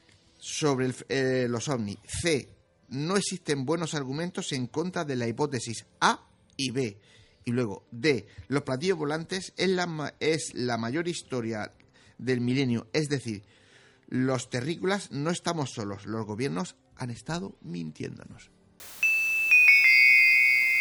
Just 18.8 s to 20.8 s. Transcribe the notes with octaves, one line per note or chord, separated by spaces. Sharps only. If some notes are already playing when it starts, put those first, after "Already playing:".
E7
D#7
C#7
C7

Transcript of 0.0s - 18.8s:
sobre el- eh, los ovnis. C. No existen buenos argumentos en contra de la hipótesis A y B. Y luego D. Los platillos volantes es la, es la mayor historia del milenio. Es decir, los terrícolas no estamos solos. Los gobiernos han estado mintiéndonos.